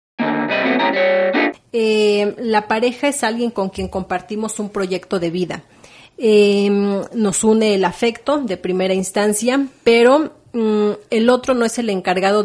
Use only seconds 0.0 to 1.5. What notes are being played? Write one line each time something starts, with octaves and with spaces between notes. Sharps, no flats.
D3 D#3 A#3
C3 G3 D#5 B5
C3 F#3 A3 B3
B1 F2 A2 C#4 G4 A#5
G3 C#5
A#3 D4 D#4 F4 G4 A4